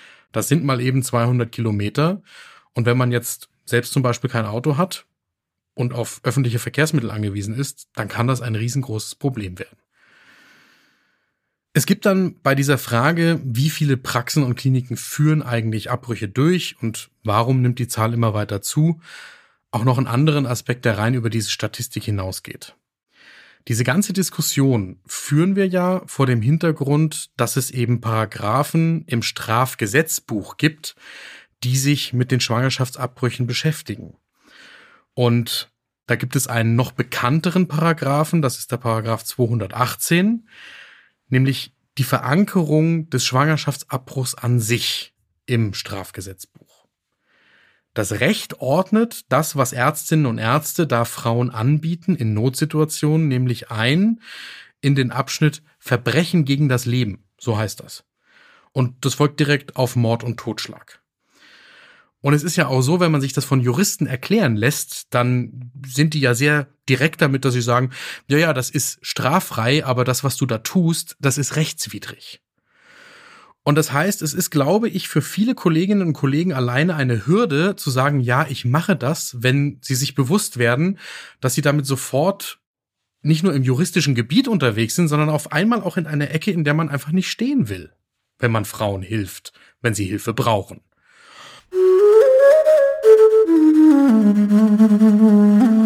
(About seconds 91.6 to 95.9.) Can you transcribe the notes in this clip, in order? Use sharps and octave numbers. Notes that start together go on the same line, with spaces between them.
F#4
G#4
A4
C#5
C5
C#5
D#5
D#5
C#5
A4
A4
A4
E4
D#4
D#4
C#4
A3
G#3
G#3
G#3
A3
G#3
A3
G#3
A3
G#3
A3
G#3
C4
A3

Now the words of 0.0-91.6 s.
Das sind mal eben 200 Kilometer. Und wenn man jetzt selbst zum Beispiel kein Auto hat und auf öffentliche Verkehrsmittel angewiesen ist, dann kann das ein riesengroßes Problem werden. Es gibt dann bei dieser Frage, wie viele Praxen und Kliniken führen eigentlich Abbrüche durch und warum nimmt die Zahl immer weiter zu, auch noch einen anderen Aspekt, der rein über diese Statistik hinausgeht. Diese ganze Diskussion führen wir ja vor dem Hintergrund, dass es eben Paragraphen im Strafgesetzbuch gibt, die sich mit den Schwangerschaftsabbrüchen beschäftigen. Und da gibt es einen noch bekannteren Paragraphen, das ist der Paragraph 218, nämlich die Verankerung des Schwangerschaftsabbruchs an sich im Strafgesetzbuch. Das Recht ordnet das, was Ärztinnen und Ärzte da Frauen anbieten in Notsituationen, nämlich ein in den Abschnitt Verbrechen gegen das Leben, so heißt das. Und das folgt direkt auf Mord und Totschlag. Und es ist ja auch so, wenn man sich das von Juristen erklären lässt, dann sind die ja sehr direkt damit, dass sie sagen, ja, ja, das ist straffrei, aber das, was du da tust, das ist rechtswidrig. Und das heißt, es ist, glaube ich, für viele Kolleginnen und Kollegen alleine eine Hürde zu sagen, ja, ich mache das, wenn sie sich bewusst werden, dass sie damit sofort nicht nur im juristischen Gebiet unterwegs sind, sondern auf einmal auch in einer Ecke, in der man einfach nicht stehen will, wenn man Frauen hilft, wenn sie Hilfe brauchen.